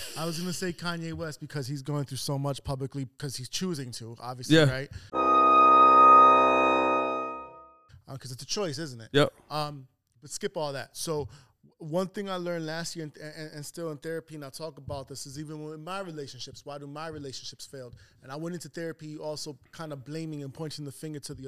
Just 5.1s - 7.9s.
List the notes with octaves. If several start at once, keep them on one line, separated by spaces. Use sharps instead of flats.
C2 E3 A#5 D#6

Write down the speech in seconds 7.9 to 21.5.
Because it's a choice, isn't it? Yep. Um, but skip all that. So one thing I learned last year and, and, and still in therapy, and I talk about this, is even with my relationships, why do my relationships failed? And I went into therapy also kind of blaming and pointing the finger to the